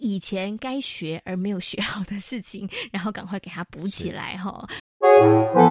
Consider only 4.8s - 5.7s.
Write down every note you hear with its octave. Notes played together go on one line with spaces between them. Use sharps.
F#4 G#4 C#5
A2
E3 F3 B3 A4 B4 C5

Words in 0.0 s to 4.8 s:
以前该学而没有学好的事情， 然后赶快给他补起来哈，